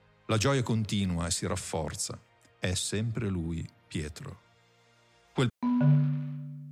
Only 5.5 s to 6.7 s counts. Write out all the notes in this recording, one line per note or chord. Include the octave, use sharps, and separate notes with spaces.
B3
D3